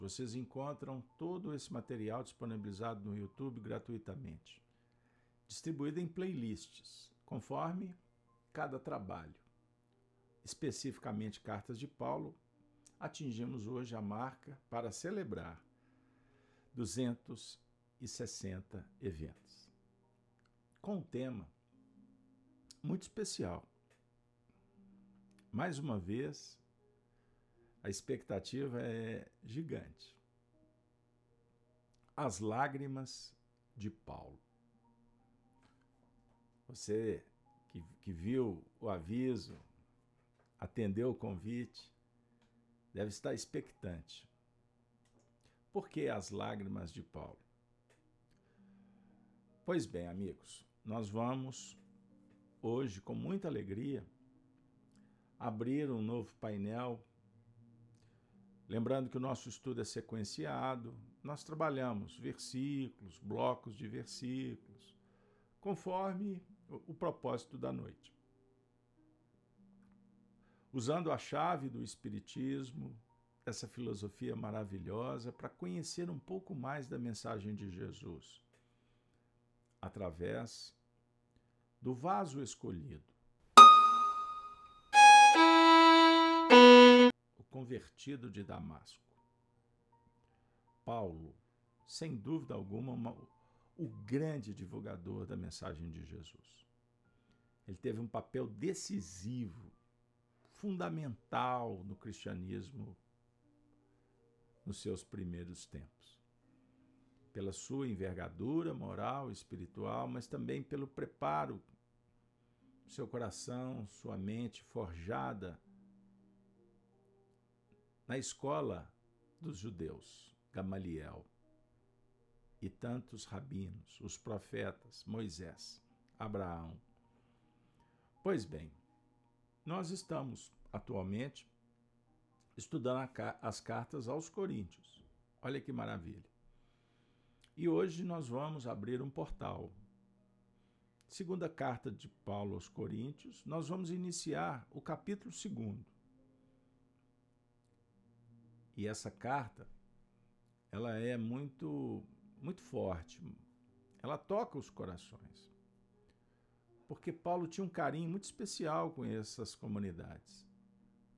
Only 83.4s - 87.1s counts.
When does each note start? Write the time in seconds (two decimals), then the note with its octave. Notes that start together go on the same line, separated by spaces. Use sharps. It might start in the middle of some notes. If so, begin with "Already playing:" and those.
83.57 D#6
84.94 G#5
85.37 E4
86.50 B3